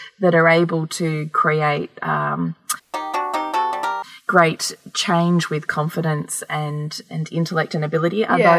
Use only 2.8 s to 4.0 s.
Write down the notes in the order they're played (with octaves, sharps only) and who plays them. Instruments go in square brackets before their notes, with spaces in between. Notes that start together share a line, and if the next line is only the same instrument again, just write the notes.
[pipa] D#3 D#4 G4
C3 D4 F#4
C3 D#4 G4
C3 F#4 A4
G3
G4 A#4